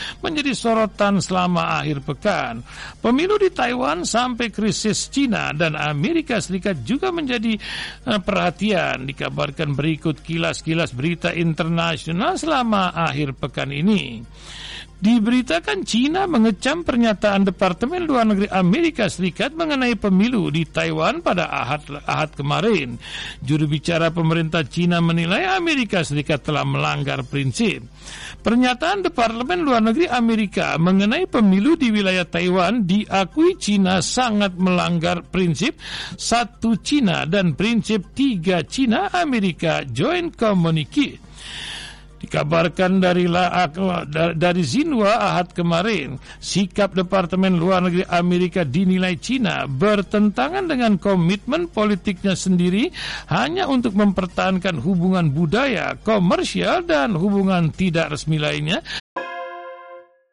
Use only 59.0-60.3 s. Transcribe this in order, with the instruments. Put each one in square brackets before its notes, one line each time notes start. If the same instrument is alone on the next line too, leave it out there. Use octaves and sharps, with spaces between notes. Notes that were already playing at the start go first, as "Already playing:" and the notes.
[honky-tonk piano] F4 C5 F5 B5 G#6 D#7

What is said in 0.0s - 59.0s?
menjadi sorotan selama akhir pekan. Pemilu di Taiwan sampai krisis Cina dan Amerika Serikat juga menjadi uh, perhatian dikabarkan berikut kilas-kilas berita internasional selama akhir pekan ini. Diberitakan Cina mengecam pernyataan Departemen Luar Negeri Amerika Serikat mengenai pemilu di Taiwan pada Ahad, Ahad kemarin. Juru bicara pemerintah Cina menilai Amerika Serikat telah melanggar prinsip. Pernyataan Departemen Luar Negeri Amerika mengenai pemilu di wilayah Taiwan diakui Cina sangat melanggar prinsip satu Cina dan prinsip tiga Cina Amerika Joint Communique. Dikabarkan dari dari Xinhua Ahad kemarin, sikap Departemen Luar Negeri Amerika dinilai Cina bertentangan dengan komitmen politiknya sendiri hanya untuk mempertahankan hubungan budaya, komersial dan hubungan tidak resmi lainnya